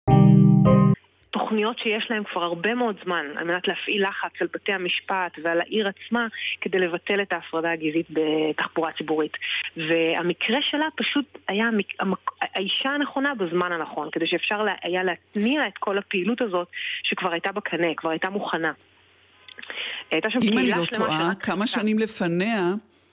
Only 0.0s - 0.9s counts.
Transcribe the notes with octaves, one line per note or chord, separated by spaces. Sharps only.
C3 D#3 G3 D#4 G4
C3 D#3 G3 C5 D#5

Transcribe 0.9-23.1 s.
תוכניות שיש להם כבר הרבה מאוד זמן, על מנת להפעיל לחץ על בתי המשפט ועל העיר עצמה כדי לבטל את ההפרדה הגזעית בתחבורה ציבורית. והמקרה שלה פשוט היה האישה הנכונה בזמן הנכון, כדי שאפשר היה להתניע את כל הפעילות הזאת שכבר הייתה בקנה, כבר הייתה מוכנה. הייתה שם אם אני לא טועה, כמה שנים לפניה...